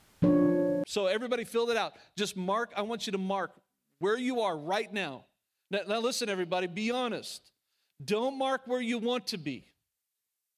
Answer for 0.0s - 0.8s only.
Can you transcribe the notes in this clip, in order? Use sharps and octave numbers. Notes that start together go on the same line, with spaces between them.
F3 D4 C#5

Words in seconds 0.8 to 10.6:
So, everybody, fill it out. Just mark, I want you to mark where you are right now now, now listen, everybody, be honest. Don't mark where you want to be.